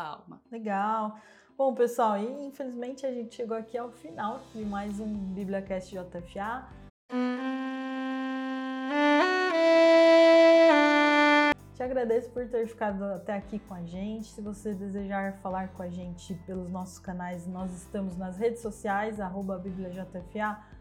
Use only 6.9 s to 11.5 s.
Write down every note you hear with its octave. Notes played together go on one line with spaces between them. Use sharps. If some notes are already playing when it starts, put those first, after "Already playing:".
B3
C4
D4
F#4
E4
D4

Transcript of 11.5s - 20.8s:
Te agradeço por ter ficado até aqui com a gente. Se você desejar falar com a gente pelos nossos canais, nós estamos nas redes sociais, arroba BíbliaJFA